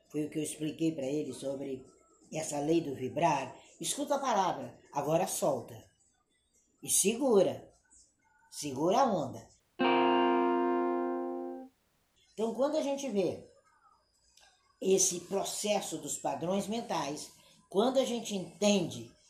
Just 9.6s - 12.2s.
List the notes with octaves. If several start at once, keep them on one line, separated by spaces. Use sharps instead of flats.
C4 F4 A#4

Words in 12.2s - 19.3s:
Então, quando a gente vê esse processo dos padrões mentais, quando a gente entende